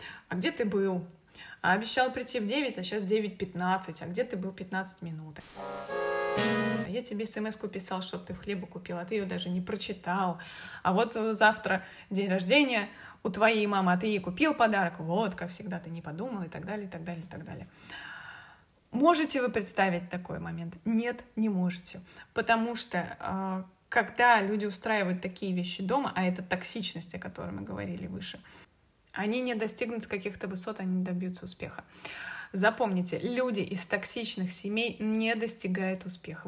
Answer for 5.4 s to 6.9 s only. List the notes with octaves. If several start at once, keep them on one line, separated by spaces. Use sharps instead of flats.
G2 C#3
F3 A#3 G#4 C#5
C2 A3 A#3 B4 D#5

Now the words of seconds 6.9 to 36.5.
А я тебе смс-ку писал, чтобы ты хлеба купил, а ты ее даже не прочитал. А вот завтра день рождения у твоей мамы, а ты ей купил подарок, вот, как всегда, ты не подумал, и так далее, и так далее, и так далее. Можете вы представить такой момент? Нет, не можете. Потому что а, когда люди устраивают такие вещи дома, а это токсичность, о которой мы говорили выше, они не достигнут каких-то высот, они не добьются успеха. Запомните, люди из токсичных семей не достигают успеха.